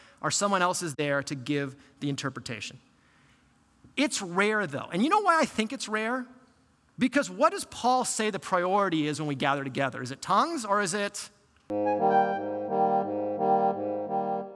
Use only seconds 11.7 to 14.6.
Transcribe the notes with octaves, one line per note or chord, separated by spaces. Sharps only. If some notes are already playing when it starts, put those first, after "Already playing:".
Already playing: G#2
G#5
D#3 G3 A#3
G5
G#2
D#3 G3 A#3
G#2
D#3 G3 A#3
G#2
D#3 G3 A#3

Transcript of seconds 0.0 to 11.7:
or someone else is there to give the interpretation. It's rare, though. And you know why I think it's rare? Because what does Paul say the priority is when we gather together? Is it tongues or is it